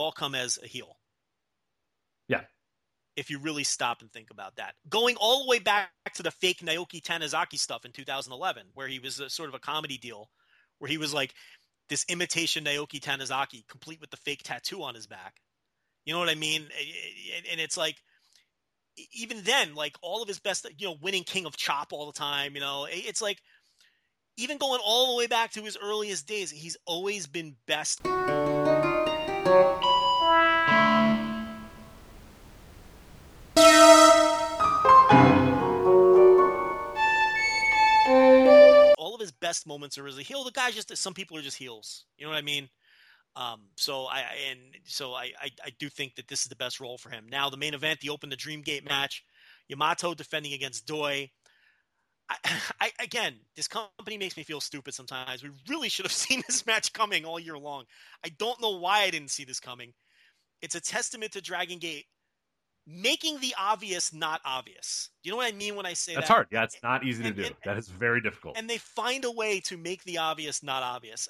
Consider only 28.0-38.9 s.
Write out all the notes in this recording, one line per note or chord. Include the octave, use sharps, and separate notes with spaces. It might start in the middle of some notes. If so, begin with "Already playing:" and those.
F#4
D3
F#4
D#4
F4
A#5
G4
F#3
B5
E4
D3 A3
D#4 E5
D6 D#6
C5 C6
F#1 G2 C3 B4 G#5
A#3 F#4 B5
F#3
G4 A4 D5 F#5
D#4 F4 F#5 C#6
A5
C#7
A5
C4
D5